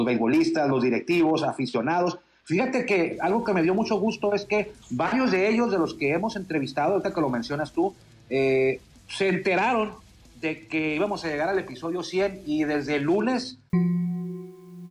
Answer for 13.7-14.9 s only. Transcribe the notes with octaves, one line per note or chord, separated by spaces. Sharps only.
F3 F#4